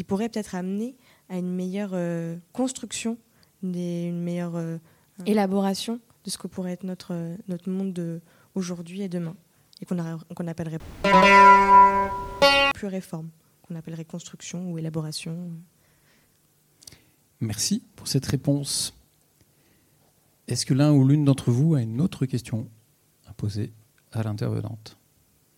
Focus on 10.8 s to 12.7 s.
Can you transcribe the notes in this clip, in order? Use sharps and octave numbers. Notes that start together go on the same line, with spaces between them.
G3
F#3
G3
C#4